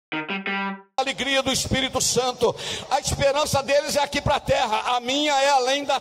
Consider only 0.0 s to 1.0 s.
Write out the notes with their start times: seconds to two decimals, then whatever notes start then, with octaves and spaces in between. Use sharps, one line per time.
0.13 D#3
0.30 G3
0.47 G3